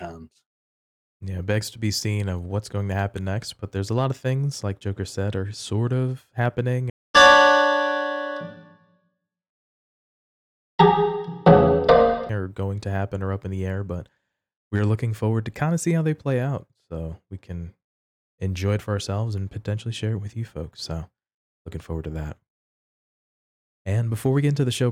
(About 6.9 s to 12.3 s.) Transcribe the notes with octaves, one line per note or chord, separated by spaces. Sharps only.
D4 C#5 F#5 G5 B5 D6
G4 G#4 A#5
E2 A2 C#3
A#3 C5 D5 D#5